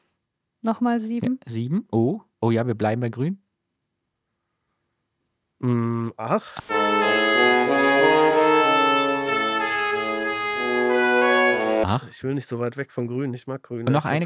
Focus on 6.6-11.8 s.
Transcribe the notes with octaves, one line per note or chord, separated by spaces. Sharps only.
G#2 A4
A2 G#4
B2
C#3 G#4
D#3
D#3 A4
C#3
A2 A4
G#4
A2 G#4
G#4
B2
B4
C#5
A2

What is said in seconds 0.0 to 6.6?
Nochmal sieben. 7, oh, oh ja, wir bleiben bei grün. mm, acht.